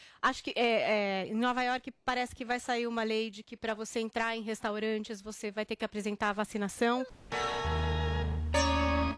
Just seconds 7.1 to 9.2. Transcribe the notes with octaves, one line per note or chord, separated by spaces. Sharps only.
B2 A3 A#4 D5 F#5 G#5
D#2 C3 D#3
A2 C#4 C#5 D5 A#5 D#6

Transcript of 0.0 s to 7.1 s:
Acho que é, é, em Nova York parece que vai sair uma lei de que para você entrar em restaurantes você vai ter que apresentar a vacinação.